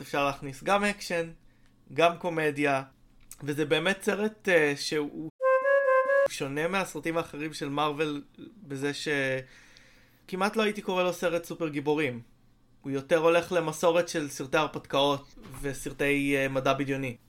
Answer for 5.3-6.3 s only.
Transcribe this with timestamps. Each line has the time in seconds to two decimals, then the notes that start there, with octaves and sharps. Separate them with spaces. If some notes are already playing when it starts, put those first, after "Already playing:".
5.41 C5
5.63 C#5
5.85 C5
6.07 C#5